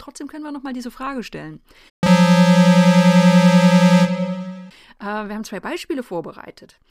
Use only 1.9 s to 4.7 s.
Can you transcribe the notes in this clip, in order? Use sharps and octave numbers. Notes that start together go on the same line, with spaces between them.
F3 F#3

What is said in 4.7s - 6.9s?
Äh, wir haben zwei Beispiele vorbereitet.